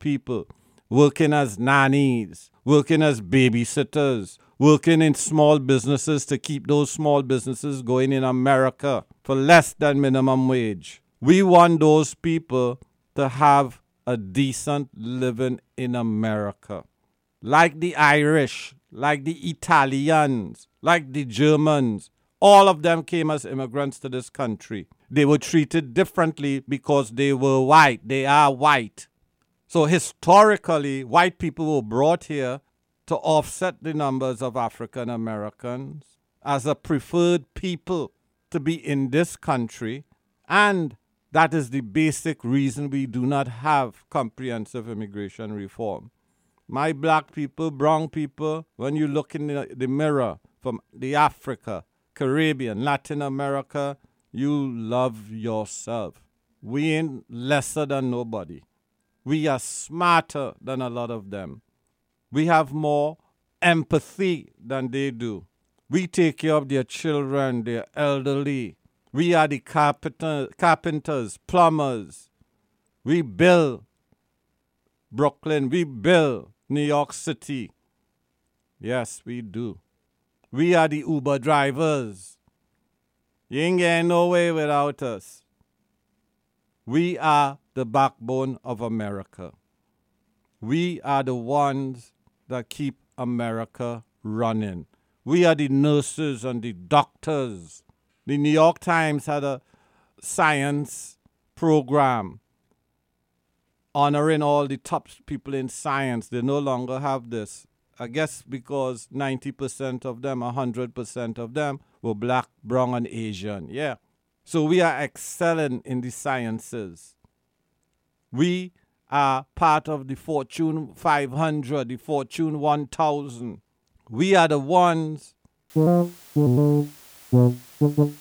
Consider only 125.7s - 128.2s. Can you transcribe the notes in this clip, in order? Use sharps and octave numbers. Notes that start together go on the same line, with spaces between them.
D#3
F3
D3
B2
D3
B2
D3
D3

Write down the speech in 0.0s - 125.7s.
people, working as nannies, working as babysitters, working in small businesses to keep those small businesses going in America for less than minimum wage. We want those people to have a decent living in America. Like the Irish, like the Italians, like the Germans, all of them came as immigrants to this country. They were treated differently because they were white. They are white. So historically, white people were brought here to offset the numbers of African Americans as a preferred people to be in this country. And that is the basic reason we do not have comprehensive immigration reform. My black people, brown people, when you look in the, the mirror from the Africa, Caribbean, Latin America, you love yourself. We ain't lesser than nobody. We are smarter than a lot of them. We have more empathy than they do. We take care of their children, their elderly. We are the carpenter, carpenters, plumbers. We build Brooklyn. We build New York City. Yes, we do. We are the Uber drivers. You ain't getting way without us. We are the backbone of America. We are the ones that keep America running. We are the nurses and the doctors. The New York Times had a science program honoring all the top people in science. They no longer have this. I guess because 90% of them, 100% of them were black, brown, and Asian. Yeah. So we are excelling in the sciences. We are part of the Fortune 500, the Fortune 1000. We are the ones